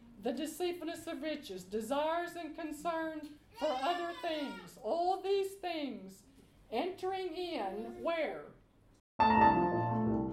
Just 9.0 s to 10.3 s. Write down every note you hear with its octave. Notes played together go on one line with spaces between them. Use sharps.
A3 A5
A#5
C2 A5
F3
A#2
A3
C2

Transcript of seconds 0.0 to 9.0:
the deceitfulness of riches, desires and concerns for other things, all these things entering in where?